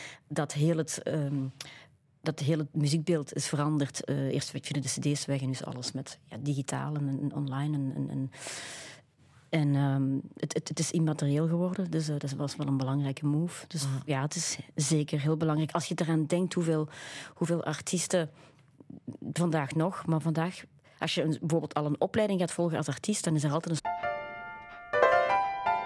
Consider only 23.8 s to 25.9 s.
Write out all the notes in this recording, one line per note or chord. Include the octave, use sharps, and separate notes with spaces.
F5 A5
D5 F5
B4 D5
C5 E5
D5 F5
G5 B5
F5 A5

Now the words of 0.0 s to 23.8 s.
dat heel het, ehm, dat heel muziekbeeld is veranderd. Eh, eerst vielen de cd's weg en nu is alles met ja, digitaal en, en online. En, en, en ehm, het, het, het is immaterieel geworden, dus eh, dat was wel een belangrijke move. Dus ja, het is zeker heel belangrijk. Als je eraan denkt hoeveel, hoeveel artiesten vandaag nog, maar vandaag, als je bijvoorbeeld al een opleiding gaat volgen als artiest, dan is er altijd een